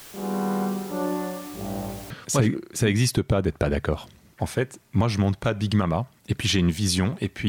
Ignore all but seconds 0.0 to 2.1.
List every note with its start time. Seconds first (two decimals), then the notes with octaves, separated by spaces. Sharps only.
0.15 D#2 G3 B3 F4 F#4 G#4
0.90 F#3 D4
1.54 A1 G2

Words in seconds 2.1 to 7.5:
ça n'existe pas d'être pas d'accord. En fait, moi, je monte pas Big Mama, et puis j'ai une vision, et puis